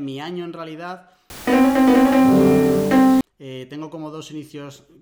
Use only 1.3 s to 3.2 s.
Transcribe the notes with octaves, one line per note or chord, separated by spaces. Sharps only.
B3
C4
C#4
C4
B3
C4
C#4
C4
F#2 D3 G3
C4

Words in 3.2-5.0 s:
eh, tengo como dos inicios